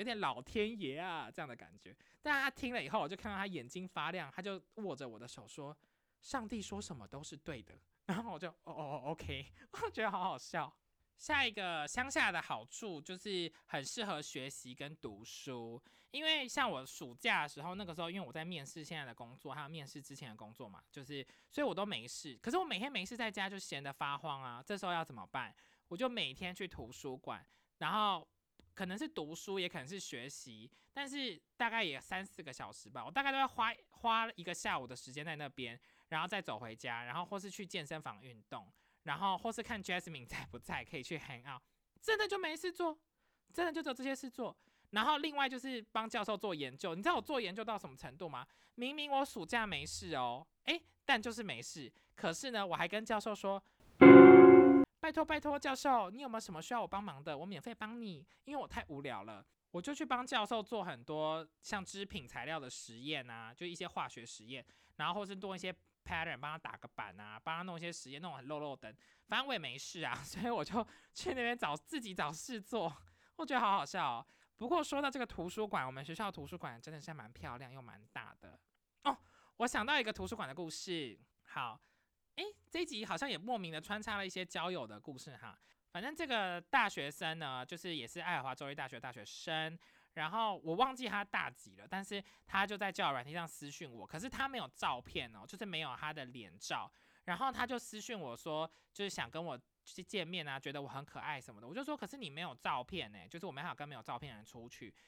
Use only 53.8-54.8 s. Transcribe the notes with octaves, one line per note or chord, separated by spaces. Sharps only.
C#4 F4 F#4 C5